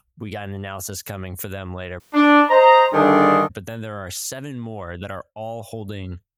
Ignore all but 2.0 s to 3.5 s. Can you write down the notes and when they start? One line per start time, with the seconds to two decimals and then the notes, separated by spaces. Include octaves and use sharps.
2.14 D4
2.49 C5 D#5 A#5
2.93 G2 D3 D#3 D4 G#4 A4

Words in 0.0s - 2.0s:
We got an analysis coming for them later.